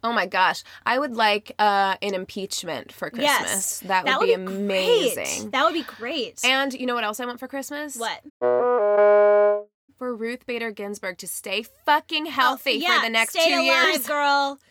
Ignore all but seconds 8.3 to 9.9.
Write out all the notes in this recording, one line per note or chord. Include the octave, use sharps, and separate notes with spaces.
B2
B3
G#3
G#3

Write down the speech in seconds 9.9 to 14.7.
For Ruth Bader Ginsburg to stay fucking healthy Oh, Yeah, for the next stay two alive, years. girl.